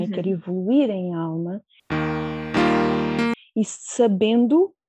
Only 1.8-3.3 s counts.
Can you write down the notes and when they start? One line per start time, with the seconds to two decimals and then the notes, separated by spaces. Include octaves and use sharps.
1.90 D#2 D#3 A#3
2.54 D#2 D#3 G3 A#3 F4
3.19 A#3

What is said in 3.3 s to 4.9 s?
e sabendo